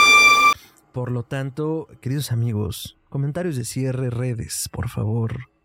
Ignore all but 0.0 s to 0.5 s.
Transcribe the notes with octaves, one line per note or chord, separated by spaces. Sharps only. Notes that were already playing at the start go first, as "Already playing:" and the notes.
Already playing: D6